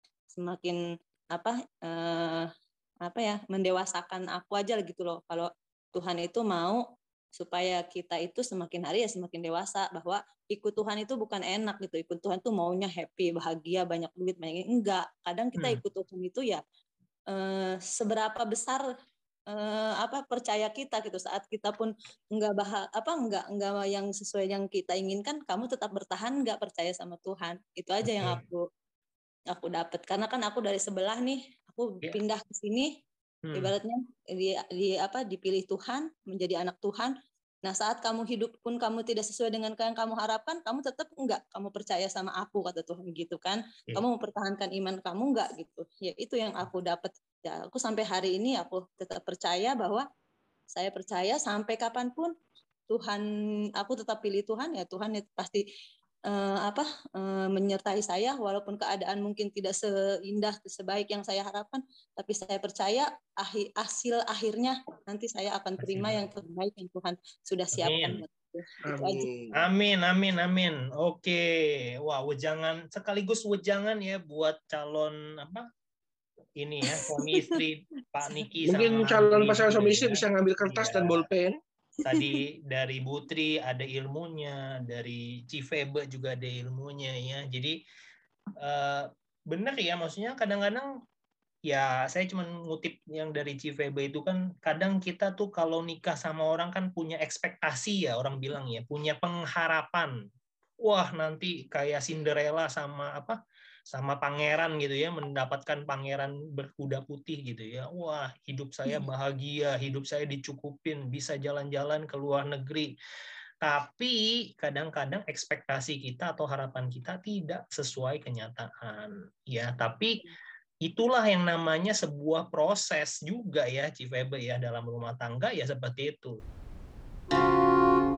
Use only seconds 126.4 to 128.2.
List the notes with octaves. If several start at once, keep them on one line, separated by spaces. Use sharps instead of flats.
C#3 F3 F4 F#4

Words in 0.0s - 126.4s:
semakin apa eh, apa ya mendewasakan aku aja gitu loh. Kalau Tuhan itu mau supaya kita itu semakin hari ya semakin dewasa bahwa ikut Tuhan itu bukan enak gitu. Ikut Tuhan tuh maunya happy bahagia banyak duit banyak enggak. Kadang kita hmm. ikut Tuhan itu ya eh, seberapa besar eh, apa percaya kita gitu. Saat kita pun enggak bah apa enggak enggak yang sesuai yang kita inginkan kamu tetap bertahan enggak percaya sama Tuhan. Itu aja yang aku aku dapat karena kan aku dari sebelah nih aku yeah. pindah ke sini Hmm. Ibaratnya di, di apa dipilih Tuhan menjadi anak Tuhan. Nah, saat kamu hidup pun kamu tidak sesuai dengan yang kamu harapkan, kamu tetap enggak kamu percaya sama aku kata Tuhan gitu kan. Yeah. Kamu mempertahankan iman kamu enggak gitu. Ya itu yang aku dapat. Ya, aku sampai hari ini aku tetap percaya bahwa saya percaya sampai kapan pun Tuhan aku tetap pilih Tuhan ya Tuhan itu pasti uh, apa uh, menyertai saya walaupun keadaan mungkin tidak seindah sebaik yang saya harapkan tapi saya percaya akhir hasil akhirnya nanti saya akan terima yang terbaik yang Tuhan sudah siapkan Amin. amin, amin, amin. Oke, wah wejangan sekaligus wejangan ya buat calon apa ini ya suami istri Pak Niki. Mungkin calon pasangan suami istri ya. bisa ngambil kertas ya. dan bolpen tadi dari Butri ada ilmunya, dari Cifebe juga ada ilmunya ya. Jadi uh, benar ya, maksudnya kadang-kadang ya saya cuma ngutip yang dari Cifebe itu kan kadang kita tuh kalau nikah sama orang kan punya ekspektasi ya orang bilang ya, punya pengharapan. Wah, nanti kayak Cinderella sama apa? Sama pangeran gitu ya mendapatkan pangeran berkuda putih gitu ya. Wah hidup saya hmm. bahagia hidup saya dicukupin bisa jalan-jalan ke luar negeri. Tapi kadang-kadang ekspektasi kita atau harapan kita tidak sesuai kenyataan ya. Tapi itulah yang namanya sebuah proses juga ya Cifebe ya dalam rumah tangga ya seperti itu.